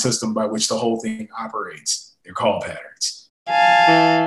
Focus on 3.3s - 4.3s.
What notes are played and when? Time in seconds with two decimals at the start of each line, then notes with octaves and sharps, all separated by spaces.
3.50 F5 G#5 A5
3.87 E3